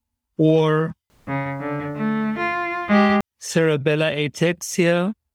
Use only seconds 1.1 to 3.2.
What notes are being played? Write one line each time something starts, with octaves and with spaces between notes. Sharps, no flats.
C#3
D3
A3
F4
G#3 G4